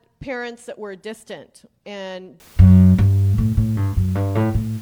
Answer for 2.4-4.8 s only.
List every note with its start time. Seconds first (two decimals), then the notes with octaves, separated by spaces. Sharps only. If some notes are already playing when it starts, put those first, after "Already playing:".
2.59 F#2
2.98 G2
3.38 A2
3.57 A2
3.77 G2
3.97 F#2
4.15 G2
4.35 A2
4.55 A2